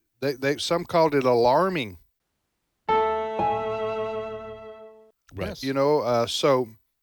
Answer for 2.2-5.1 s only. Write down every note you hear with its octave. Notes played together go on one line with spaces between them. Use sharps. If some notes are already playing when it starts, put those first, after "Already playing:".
D#2 A3 A4 E5
D1 A#2 G#5